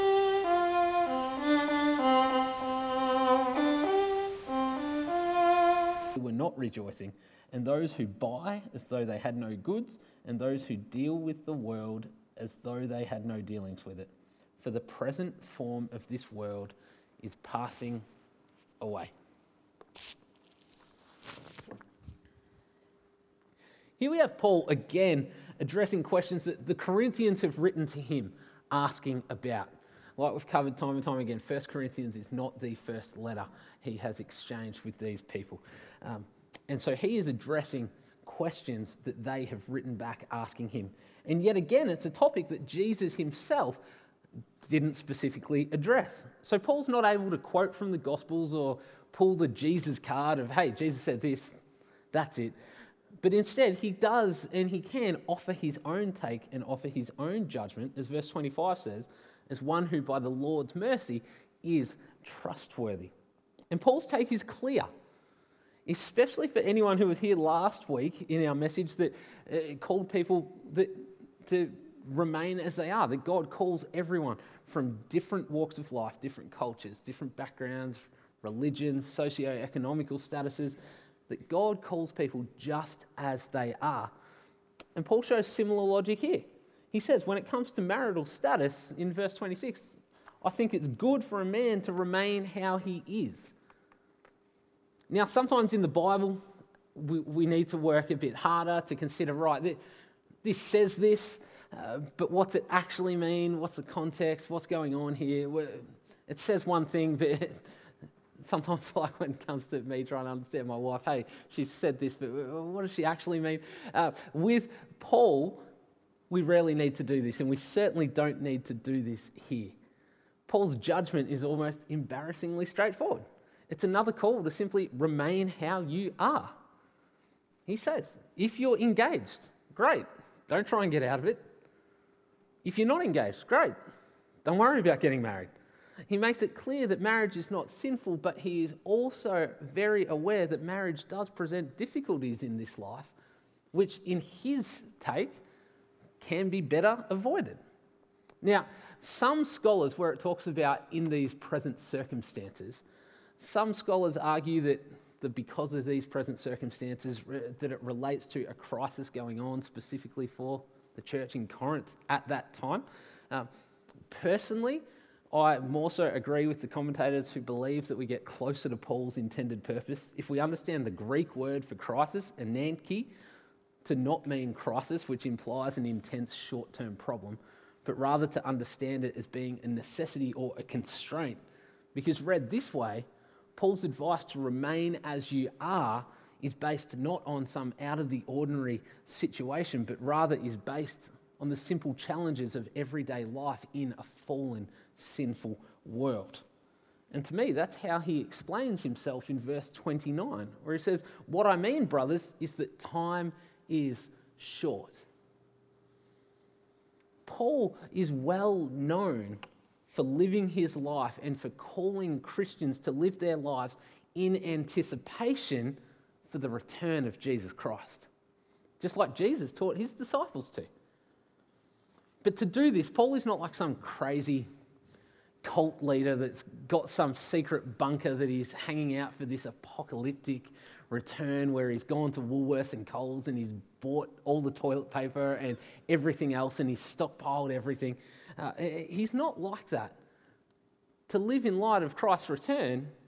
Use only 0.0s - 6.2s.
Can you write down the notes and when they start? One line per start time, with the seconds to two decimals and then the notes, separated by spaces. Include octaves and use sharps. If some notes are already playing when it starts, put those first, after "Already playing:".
Already playing: G4
0.47 F4
1.09 C4
1.40 D4
1.71 D4
2.02 C4
2.33 C4
2.64 C4
3.56 D4
3.87 G4
4.48 C4
4.80 D4
5.11 F4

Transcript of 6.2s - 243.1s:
were not rejoicing, and those who buy as though they had no goods, and those who deal with the world as though they had no dealings with it. For the present form of this world is passing away. Here we have Paul again addressing questions that the Corinthians have written to him, asking about. Like we've covered time and time again, First Corinthians is not the first letter he has exchanged with these people. Um, and so he is addressing questions that they have written back asking him. And yet again, it's a topic that Jesus himself didn't specifically address. So Paul's not able to quote from the Gospels or pull the Jesus card of, hey, Jesus said this, that's it. But instead, he does and he can offer his own take and offer his own judgment, as verse 25 says, as one who by the Lord's mercy is trustworthy. And Paul's take is clear, especially for anyone who was here last week in our message that uh, called people that, to remain as they are, that God calls everyone from different walks of life, different cultures, different backgrounds, religions, socio-economical statuses, that God calls people just as they are. And Paul shows similar logic here. He says, when it comes to marital status in verse 26, I think it's good for a man to remain how he is. Now, sometimes in the Bible, we, we need to work a bit harder to consider right, this says this, uh, but what's it actually mean? What's the context? What's going on here? It says one thing, but sometimes like when it comes to me trying to understand my wife, hey, she said this, but what does she actually mean? Uh, with Paul, we rarely need to do this, and we certainly don't need to do this here. Paul's judgment is almost embarrassingly straightforward. It's another call to simply remain how you are. He says, if you're engaged, great, don't try and get out of it. If you're not engaged, great, don't worry about getting married he makes it clear that marriage is not sinful, but he is also very aware that marriage does present difficulties in this life, which, in his take, can be better avoided. Now, some scholars, where it talks about in these present circumstances, some scholars argue that the, because of these present circumstances, that it relates to a crisis going on specifically for the church in Corinth at that time. Uh, personally, I more so agree with the commentators who believe that we get closer to Paul's intended purpose if we understand the Greek word for crisis, ananke, to not mean crisis, which implies an intense short term problem, but rather to understand it as being a necessity or a constraint. Because read this way, Paul's advice to remain as you are is based not on some out of the ordinary situation, but rather is based on the simple challenges of everyday life in a fallen sinful world. And to me, that's how he explains himself in verse 29, where he says, What I mean, brothers, is that time is short. Paul is well known for living his life and for calling Christians to live their lives in anticipation for the return of Jesus Christ. just like Jesus taught his disciples to. But to do this, Paul is not like some crazy cult leader that's got some secret bunker that he's hanging out for this apocalyptic return where he's gone to Woolworths and Coles and he's bought all the toilet paper and everything else and he's stockpiled everything. Uh, he's not like that. To live in light of Christ's return,